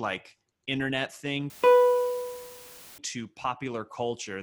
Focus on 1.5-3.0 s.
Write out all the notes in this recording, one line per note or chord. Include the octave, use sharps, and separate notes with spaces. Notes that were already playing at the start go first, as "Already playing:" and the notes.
B4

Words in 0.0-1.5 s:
like internet thing